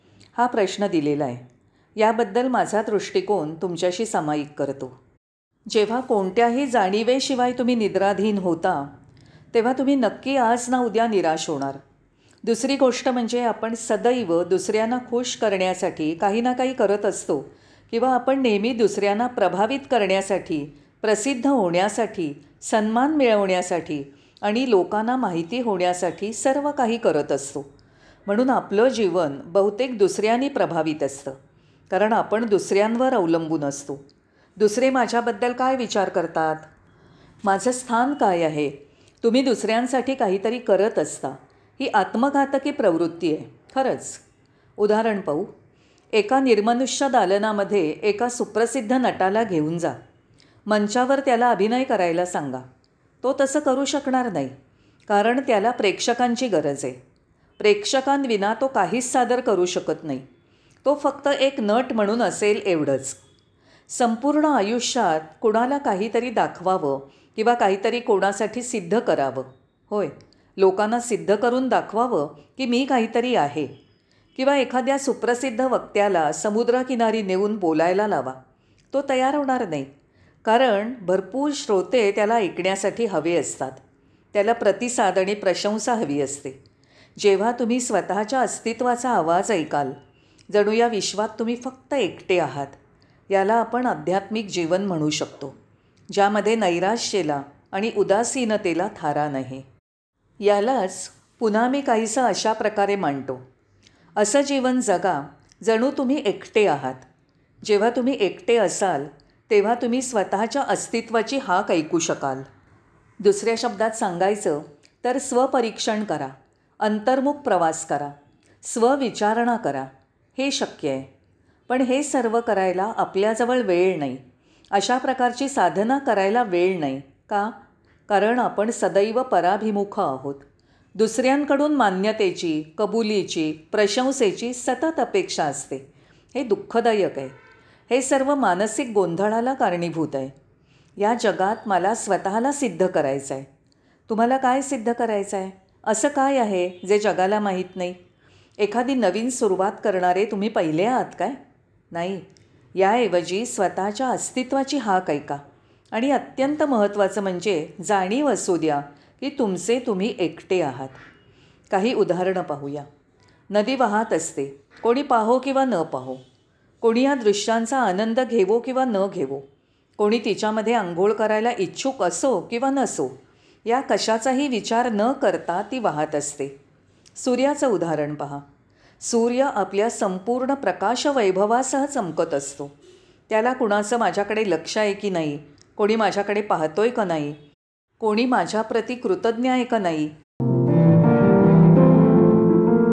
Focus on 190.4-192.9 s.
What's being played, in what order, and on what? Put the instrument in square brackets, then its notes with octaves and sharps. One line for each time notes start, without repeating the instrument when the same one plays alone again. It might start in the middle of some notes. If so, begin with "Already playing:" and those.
Already playing: [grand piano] C3 A#3 E4
F3
[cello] E3 [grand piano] D4
[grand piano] A2
[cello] D3 [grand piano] A#3
[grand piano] G3
[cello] E3 [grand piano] E4
[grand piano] F3
[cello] E3 [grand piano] C4
[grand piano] A3
F3
F3
E4
A#3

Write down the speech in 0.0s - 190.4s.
हा प्रश्न दिलेला आहे. याबद्दल माझा दृष्टिकोन तुमच्याशी सामायिक करतो. जेव्हा कोणत्याही जाणीवेशिवाय तुम्ही निद्राधीन होता तेव्हा तुम्ही नक्की आज ना उद्या निराश होणार. दुसरी गोष्ट म्हणजे आपण सदैव दुसऱ्यांना खुश करण्यासाठी काही ना काही करत असतो. किंवा आपण नेहमी दुसऱ्यांना प्रभावित करण्यासाठी प्रसिद्ध होण्यासाठी सन्मान मिळवण्यासाठी आणि लोकांना माहिती होण्यासाठी सर्व काही करत असतो. म्हणून आपलं जीवन बहुतेक दुसऱ्यांनी प्रभावित असतं. कारण आपण दुसऱ्यांवर अवलंबून असतो. दुसरे माझ्याबद्दल काय विचार करतात? माझं स्थान काय आहे? तुम्ही दुसऱ्यांसाठी काहीतरी करत असता. ही आत्मघातकी प्रवृत्ती आहे. खरंच. उदाहरण पाहू. एका निर्मनुष्य दालनामध्ये एका सुप्रसिद्ध नटाला घेऊन जा. मंचावर त्याला अभिनय करायला सांगा. तो तसं करू शकणार नाही कारण त्याला प्रेक्षकांची गरज आहे. प्रेक्षकांविना तो काहीच सादर करू शकत नाही. तो फक्त एक नट म्हणून असेल एवढंच. संपूर्ण आयुष्यात कुणाला काहीतरी दाखवावं किंवा काहीतरी कोणासाठी सिद्ध करावं. होय लोकांना सिद्ध करून दाखवावं की मी काहीतरी आहे. किंवा एखाद्या सुप्रसिद्ध वक्त्याला समुद्रकिनारी नेऊन बोलायला लावा. तो तयार होणार नाही. कारण भरपूर श्रोते त्याला ऐकण्यासाठी हवे असतात. त्याला प्रतिसाद आणि प्रशंसा हवी असते. जेव्हा तुम्ही स्वतःच्या अस्तित्वाचा आवाज ऐकाल जणू या विश्वात तुम्ही फक्त एकटे आहात. याला आपण आध्यात्मिक जीवन म्हणू शकतो ज्यामध्ये नैराश्येला आणि उदासीनतेला थारा नाही. यालाच पुन्हा मी काहीसं अशा प्रकारे मांडतो. असं जीवन जगा जणू तुम्ही एकटे आहात. जेव्हा तुम्ही एकटे असाल तेव्हा तुम्ही स्वतःच्या अस्तित्वाची हाक ऐकू शकाल. दुसऱ्या शब्दात सांगायचं तर स्वपरीक्षण करा अंतर्मुख प्रवास करा स्वविचारणा करा. हे शक्य आहे. पण हे सर्व करायला आपल्याजवळ वेळ नाही. अशा प्रकारची साधना करायला वेळ नाही का? कारण आपण सदैव पराभिमुख आहोत. दुसऱ्यांकडून मान्यतेची कबुलीची प्रशंसेची सतत अपेक्षा असते. हे दुःखदायक आहे. हे सर्व मानसिक गोंधळाला कारणीभूत आहे. या जगात मला स्वतःला सिद्ध करायचं आहे तुम्हाला काय सिद्ध करायचं आहे असं काय आहे जे जगाला माहीत नाही? एखादी नवीन सुरुवात करणारे तुम्ही पहिले आहात काय? नाही. याऐवजी स्वतःच्या अस्तित्वाची हाक ऐका. आणि अत्यंत महत्त्वाचं म्हणजे जाणीव असू द्या की तुमचे तुम्ही एकटे आहात. काही उदाहरणं पाहूया. नदी वाहत असते. कोणी पाहो किंवा न पाहो. कोणी या दृश्यांचा आनंद घेवो किंवा न घेवो. कोणी तिच्यामध्ये आंघोळ करायला इच्छुक असो किंवा नसो या कशाचाही विचार न करता ती वाहत असते. सूर्याचं उदाहरण पहा. सूर्य आपल्या संपूर्ण प्रकाश वैभवासह चमकत असतो. त्याला कुणाचं माझ्याकडे लक्ष आहे की नाही? कोणी माझ्याकडे पाहतोय का नाही? कोणी माझ्याप्रती कृतज्ञ आहे का नाही?